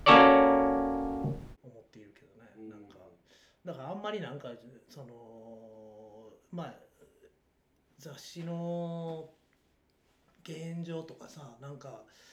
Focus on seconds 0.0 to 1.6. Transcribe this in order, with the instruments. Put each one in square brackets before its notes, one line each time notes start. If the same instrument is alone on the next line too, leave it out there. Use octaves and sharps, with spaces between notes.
[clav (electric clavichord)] A#3 C#4 F#4 A4 C#5 D5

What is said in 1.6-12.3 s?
思っているけどね、うん。なんかだからあんまりなんかそのまあ雑誌の現状とかさなんか